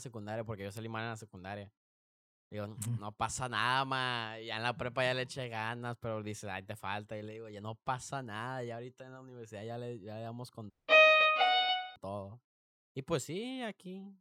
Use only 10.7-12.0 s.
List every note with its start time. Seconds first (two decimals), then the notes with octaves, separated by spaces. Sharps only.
10.89 D#5
11.37 F#5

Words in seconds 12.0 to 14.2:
todo. Y pues sí, aquí,